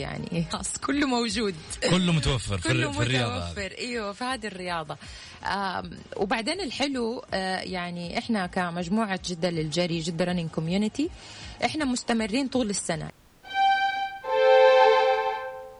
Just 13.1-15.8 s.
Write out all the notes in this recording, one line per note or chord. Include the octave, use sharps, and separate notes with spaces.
G5
A4 C5 G5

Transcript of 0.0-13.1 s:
يعني. خلاص كله موجود. كله متوفر في, كله في الرياضه هذه. متوفر. إيوه في هذه الرياضة. آم، وبعدين الحلو آه، يعني إحنا كمجموعة جدة للجري جدة Running Community إحنا مستمرين طول السنة.